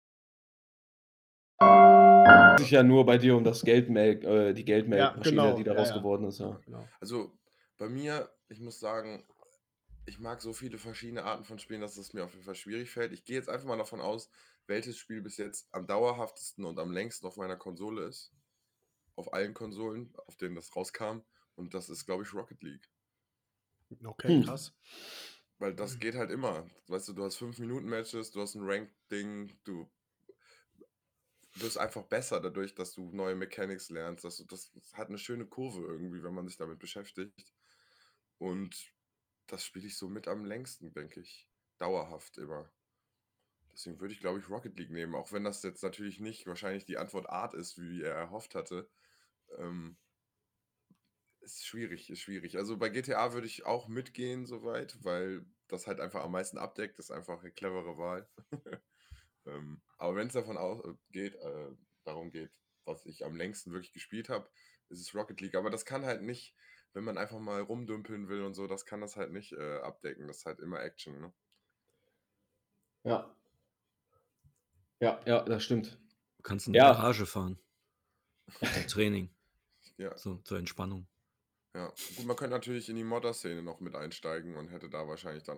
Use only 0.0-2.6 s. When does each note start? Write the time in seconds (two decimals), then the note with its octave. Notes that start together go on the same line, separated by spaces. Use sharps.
1.61 G3 E5 F5 C#6
2.26 F#1 F6 G#6